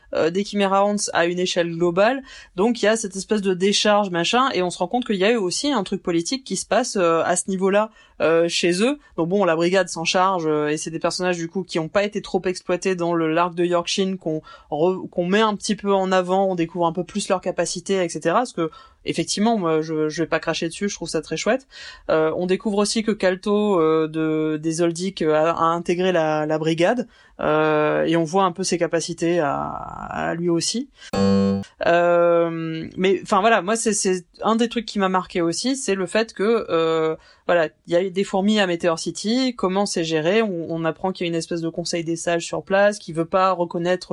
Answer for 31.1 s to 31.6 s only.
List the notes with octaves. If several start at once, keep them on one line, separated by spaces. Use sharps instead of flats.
G2